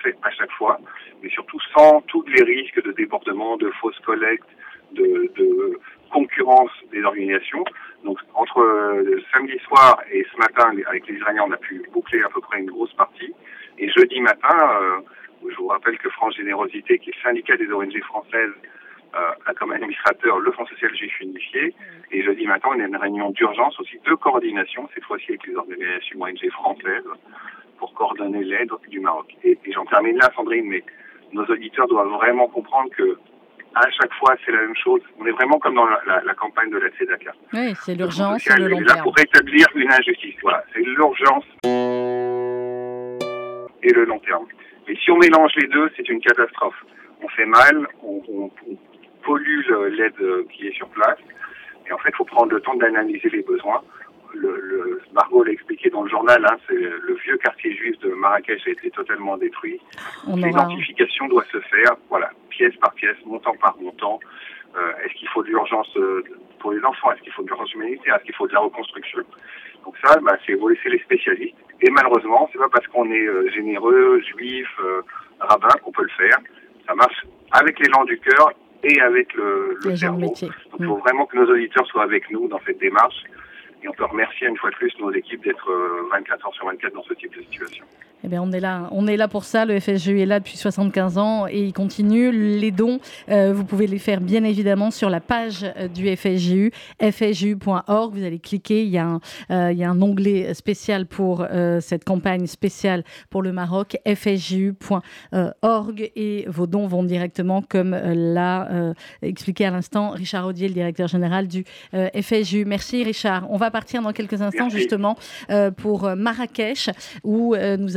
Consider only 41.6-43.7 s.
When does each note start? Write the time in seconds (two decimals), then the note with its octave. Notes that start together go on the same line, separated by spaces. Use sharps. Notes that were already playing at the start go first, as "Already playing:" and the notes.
41.64 B2
43.21 D5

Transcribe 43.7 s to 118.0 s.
et le long terme. Et si on mélange les deux, c'est une catastrophe. On fait mal, on, on, on pollue l'aide qui est sur place. Et en fait, il faut prendre le temps d'analyser les besoins. Le, le, Margot l'a expliqué dans le journal, hein, c'est le vieux quartier juif de Marrakech a été totalement détruit. L'identification doit se faire, voilà, pièce par pièce, montant par montant. Euh, est-ce qu'il faut de l'urgence euh, pour les enfants? Est-ce qu'il faut de l'urgence humanitaire? Est-ce qu'il faut de la reconstruction? Donc ça, bah, c'est les spécialistes. Et malheureusement, c'est pas parce qu'on est euh, généreux, juif, rabbin qu'on peut le faire. Ça marche avec les gens du cœur et avec le, le cerveau. Donc il faut mm. vraiment que nos auditeurs soient avec nous dans cette démarche. Et on peut remercier une fois de plus nos équipes d'être 24 heures sur 24 dans ce type de situation. Eh bien, on est là, on est là pour ça. Le FSGU est là depuis 75 ans et il continue. Les dons, euh, vous pouvez les faire bien évidemment sur la page euh, du FSGU, fsgu.org. Vous allez cliquer, il y a un, euh, il y a un onglet spécial pour cette campagne spéciale pour le Maroc, fsgu.org et vos dons vont directement, comme l'a expliqué à l'instant Richard Audier, le directeur général du FSGU. Merci Richard. On va partir dans quelques instants justement pour Marrakech où nous